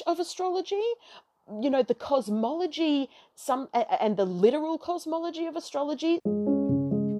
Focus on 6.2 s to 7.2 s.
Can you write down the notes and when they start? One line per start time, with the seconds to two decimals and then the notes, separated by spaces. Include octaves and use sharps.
6.25 G#3
6.46 C#4
6.69 C#3
6.91 G#3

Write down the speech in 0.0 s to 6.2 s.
of astrology you know the cosmology some and the literal cosmology of astrology